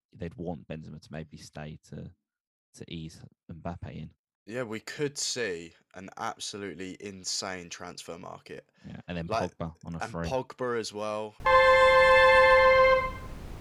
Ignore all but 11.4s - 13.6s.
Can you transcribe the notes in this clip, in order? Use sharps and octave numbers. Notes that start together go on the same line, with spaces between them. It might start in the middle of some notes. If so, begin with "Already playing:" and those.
C5 A5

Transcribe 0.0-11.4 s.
they'd want Benzema to maybe stay to to ease Mbappe in. Yeah, we could see an absolutely insane transfer market. Yeah, and then Like, Pogba on a and free. Pogba as well.